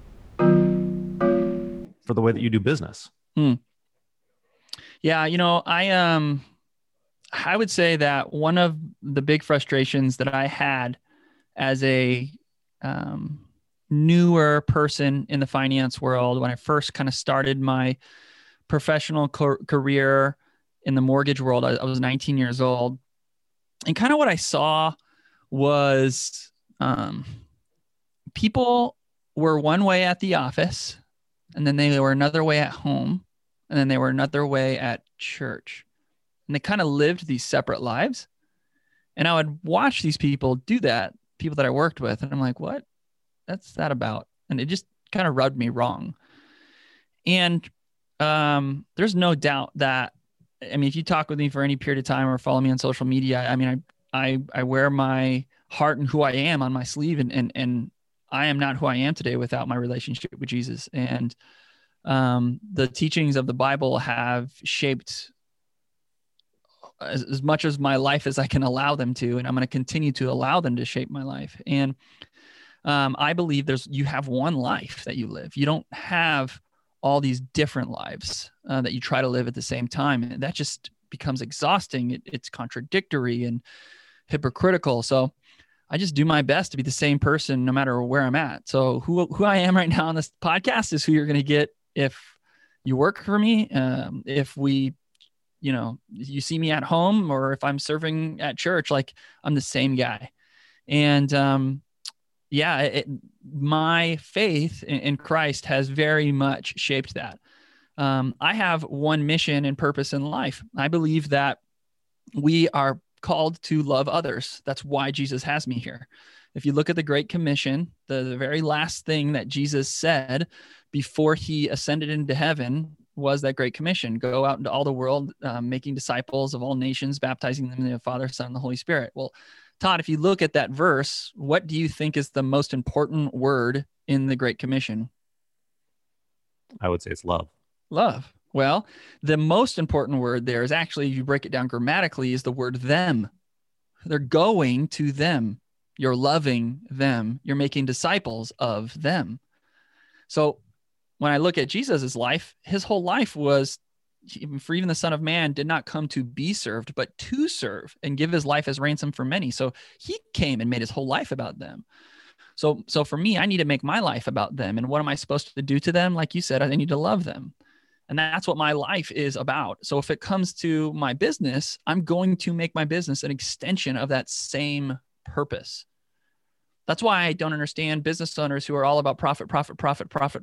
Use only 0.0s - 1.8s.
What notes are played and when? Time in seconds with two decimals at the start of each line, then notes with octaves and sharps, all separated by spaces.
0.39 D#3 F#3 B3 F4
1.21 F3 G#3 B3 F4